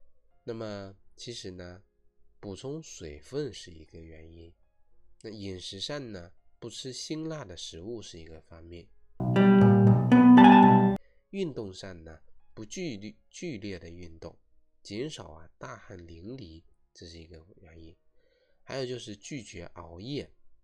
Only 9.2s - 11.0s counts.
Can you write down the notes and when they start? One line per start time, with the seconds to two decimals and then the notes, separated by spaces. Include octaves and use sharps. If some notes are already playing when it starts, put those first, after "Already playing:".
Already playing: B1
9.36 G3
9.61 A#2
9.87 B1
10.12 B3
10.37 G3 A5
10.44 G#5
10.52 A5
10.63 B1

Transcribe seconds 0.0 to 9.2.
那么其实呢，补充水分是一个原因。那饮食上呢，不吃辛辣的食物是一个方面。